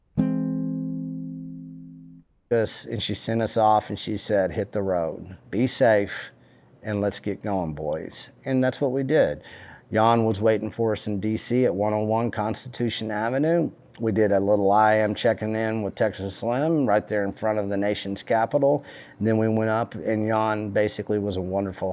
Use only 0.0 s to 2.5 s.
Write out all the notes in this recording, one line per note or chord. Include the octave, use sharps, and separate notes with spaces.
E3 G#3 C4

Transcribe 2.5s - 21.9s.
us and she sent us off and she said, hit the road. Be safe and let's get going, boys. And that's what we did. Jan was waiting for us in DC at 101 Constitution Avenue. We did a little I am checking in with Texas Slim right there in front of the nation's capital. And then we went up, and Jan basically was a wonderful